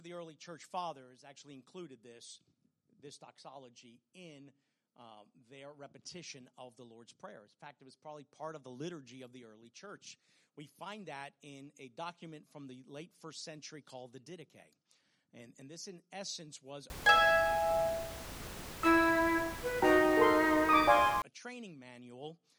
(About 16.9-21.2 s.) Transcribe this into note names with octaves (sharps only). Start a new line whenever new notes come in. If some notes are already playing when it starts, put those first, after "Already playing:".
E5 G#5
E4 E6
B4
D#4 F#4 G5 A#5
A4 A#4 C6
D6 D#6
D5 F5 G#5 C6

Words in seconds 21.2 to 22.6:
a training manual,